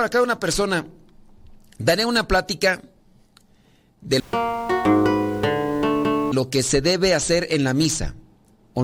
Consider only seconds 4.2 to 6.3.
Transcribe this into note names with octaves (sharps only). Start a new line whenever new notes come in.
A#3
F#4
G#2
B4
D3
A3
A3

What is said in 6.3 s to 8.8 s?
lo que se debe hacer en la misa o